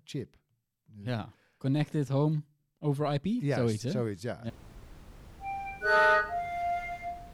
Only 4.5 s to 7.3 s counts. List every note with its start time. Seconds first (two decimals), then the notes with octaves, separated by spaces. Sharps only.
5.38 G5
5.82 G#4 A4 D#5 F#6
6.29 F5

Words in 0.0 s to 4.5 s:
Chip. Ja, Connected Home over IP, Ja, zoiets hè? zoiets ja. Ja.